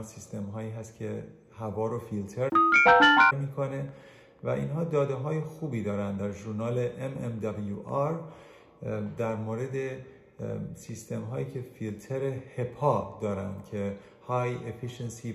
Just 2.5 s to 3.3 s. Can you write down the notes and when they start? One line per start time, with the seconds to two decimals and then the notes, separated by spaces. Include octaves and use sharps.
2.52 E4 D#6
2.72 F6 C#7 D7
2.86 B4 F5 G5 A#5 E6 G6
3.00 D4 A5 F6 A6 F#7
3.17 G5 A#5 C6 F6 F#6 D7